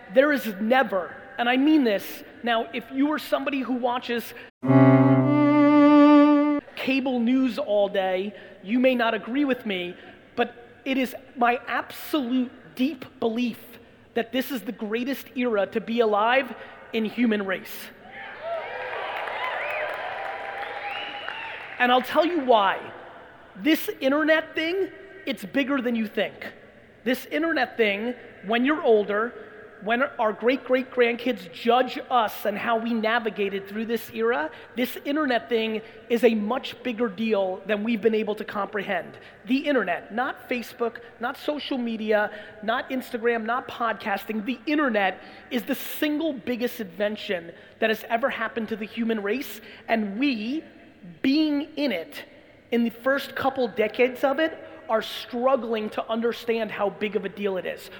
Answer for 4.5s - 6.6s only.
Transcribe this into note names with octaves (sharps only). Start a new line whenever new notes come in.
C3 C#4
D4